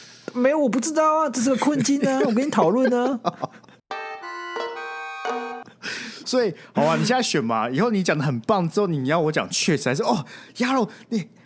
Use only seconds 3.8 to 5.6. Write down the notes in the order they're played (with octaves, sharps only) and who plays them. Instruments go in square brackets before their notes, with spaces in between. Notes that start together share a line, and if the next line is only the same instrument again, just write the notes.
[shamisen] G4 [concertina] A4 D#5 A5
[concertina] F4 B5 F#6
[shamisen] A#4 E5
[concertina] G5 C#6 D#6
[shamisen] B3 A#4 F#5